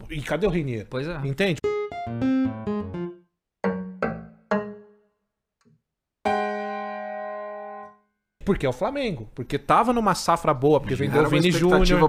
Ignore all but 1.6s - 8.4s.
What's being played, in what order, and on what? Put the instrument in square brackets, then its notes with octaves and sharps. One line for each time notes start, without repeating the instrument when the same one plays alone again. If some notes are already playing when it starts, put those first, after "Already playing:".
[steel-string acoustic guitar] G#4
F5
A#2
C4
A2
G#3
F#2
F3
[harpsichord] F#2
A1
G#3
[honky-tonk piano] G#3 F#5 G5